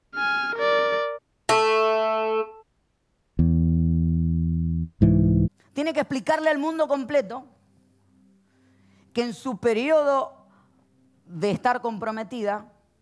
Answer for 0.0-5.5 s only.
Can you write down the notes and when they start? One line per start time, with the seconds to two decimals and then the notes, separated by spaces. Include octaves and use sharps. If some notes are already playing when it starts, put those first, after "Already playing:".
0.15 G#5 F6
0.55 A#4 D5
1.49 A3
3.39 E2
5.01 C2 G#2 E3